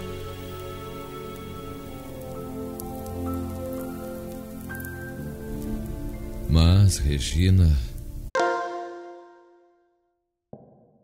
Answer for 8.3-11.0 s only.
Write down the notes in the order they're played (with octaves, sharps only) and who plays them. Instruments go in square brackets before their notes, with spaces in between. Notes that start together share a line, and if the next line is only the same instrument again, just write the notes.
[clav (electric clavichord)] F4 A#4 C5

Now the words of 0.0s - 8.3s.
Mas Regina